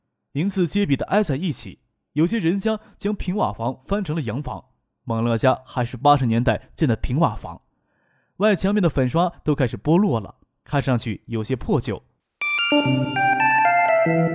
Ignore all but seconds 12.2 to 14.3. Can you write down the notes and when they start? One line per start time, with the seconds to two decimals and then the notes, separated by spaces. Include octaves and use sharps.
12.41 D6
12.59 F6
12.72 D4
12.85 C3
13.16 G5
13.40 A5
13.65 F5
13.88 E5
14.06 E3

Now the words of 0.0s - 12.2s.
鳞次栉比的挨在一起，有些人家将平瓦房翻成了洋房。蒙乐家还是八十年代建的平瓦房，外墙面的粉刷都开始剥落了，看上去有些破旧。